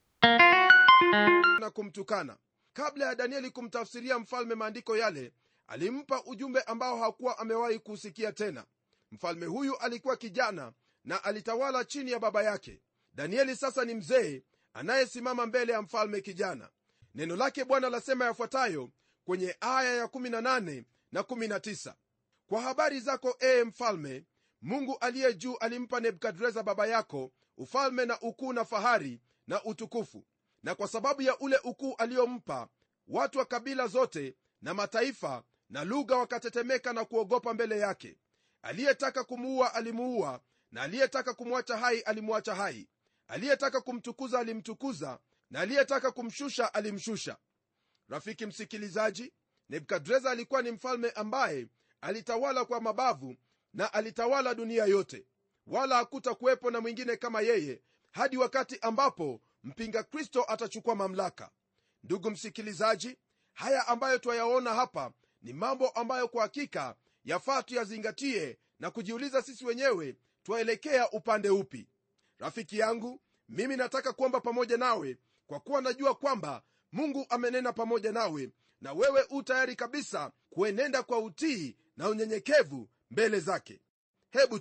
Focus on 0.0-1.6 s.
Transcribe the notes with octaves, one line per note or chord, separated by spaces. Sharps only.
A#3
F4
F#4
F#6
C6
F4
G#3
F4
F6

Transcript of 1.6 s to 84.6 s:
na kumtukana. Kabla ya danieli kumtafsiria mfalme maandiko yale alimpa ujumbe ambao hakuwa amewahi kuusikia tena. Mfalme huyu alikuwa kijana na alitawala chini ya baba yake. Danieli sasa ni mzee anayesimama mbele ya mfalme kijana. Neno lake bwana lasema yafuatayo kwenye aya ya18 na 19 kwa habari zako ee mfalme mungu aliye juu alimpa nebukadreza baba yako ufalme na ukuu na fahari na utukufu. Na kwa sababu ya ule ukuu aliyompa watu wa kabila zote na mataifa na lugha wakatetemeka na kuogopa mbele yake. Aliyetaka kumuua alimuua na aliyetaka kumwacha hai alimwacha hai. Aliyetaka kumtukuza alimtukuza na aliyetaka kumshusha alimshusha. Rafiki msikilizaji nebukadreza alikuwa ni mfalme ambaye alitawala kwa mabavu na alitawala dunia yote wala hakutakuwepo na mwingine kama yeye hadi wakati ambapo mpinga kristo atachukua mamlaka. Ndugu msikilizaji haya ambayo twayaona hapa ni mambo ambayo kwa hakika yafaa tuyazingatie na kujiuliza sisi wenyewe twaelekea upande upi. Rafiki yangu mimi nataka kuomba pamoja nawe kwa kuwa najua kwamba mungu amenena pamoja nawe na wewe u tayari kabisa kuenenda kwa utii na unyenyekevu mbele zake. Hebu